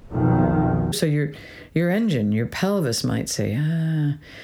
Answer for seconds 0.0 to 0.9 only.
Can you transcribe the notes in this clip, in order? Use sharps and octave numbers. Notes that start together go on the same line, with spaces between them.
B1 F2 B2 D#3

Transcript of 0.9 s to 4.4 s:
So your your engine, your pelvis might say, ah,